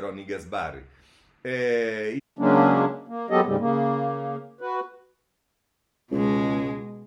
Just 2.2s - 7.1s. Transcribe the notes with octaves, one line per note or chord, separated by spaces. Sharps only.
C#3 F#3 G#3 A#3 C#4 D4
A#3
F#3 G#3 B3 G4 A4 D#5
D2 G#2 C#3 G3
C#3 A#3
F#4 B4
C#2 B2 G#3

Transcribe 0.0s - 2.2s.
Ronny Gasbarri. Eh, I